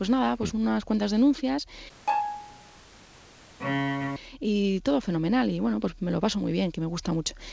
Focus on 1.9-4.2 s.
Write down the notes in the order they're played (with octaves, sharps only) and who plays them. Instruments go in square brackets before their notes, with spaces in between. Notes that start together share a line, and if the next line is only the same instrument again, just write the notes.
[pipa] G#5 A5
[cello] C#3